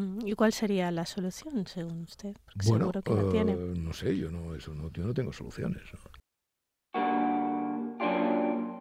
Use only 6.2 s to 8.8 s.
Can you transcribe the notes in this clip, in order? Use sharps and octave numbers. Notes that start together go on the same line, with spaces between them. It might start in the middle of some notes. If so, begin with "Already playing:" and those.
D3 G3 A#3 F#4
F#3 A#3 C#4 D4 F4 G4